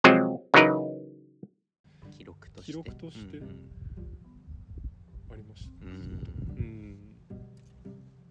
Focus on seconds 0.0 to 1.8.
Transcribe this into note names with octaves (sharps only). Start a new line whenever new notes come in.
C3 F3 F#3 G#3 C4
C#3 E3 F#3 D#4 A#4 B4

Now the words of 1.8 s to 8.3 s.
記録として。記録としてありましたうん。うん。